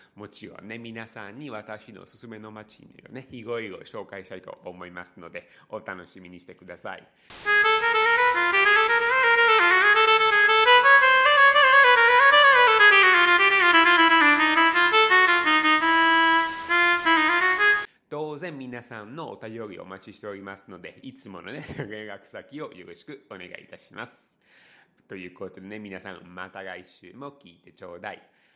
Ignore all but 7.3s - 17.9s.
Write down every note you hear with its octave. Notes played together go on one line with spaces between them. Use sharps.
G#4
A4
A#4
A4
A#4
B4
F4
G4
G#4
A4
A#4
A#4
C5
A#4
A#4
A4
F4
F#4
G#4
A4
A4
A4
G#4
A4
B4
C#5
C5
D5
C#5
D5
C5
C#5
B4
A#4
B4
C#5
D5
C#5
B4
A4
G#4
G4
F#4
F4
F4
G4
G4
F4
E4
F4
E4
E4
D4
D#4
E4
F4
A4
F#4
F4
D#4
D#4
E4
F4
E4
D#4
F4
F#4
G#4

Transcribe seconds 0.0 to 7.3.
もちろんね、皆さんに私のおすすめの街にね、いろいろ紹介したいと思いますので、お楽しみにしてください。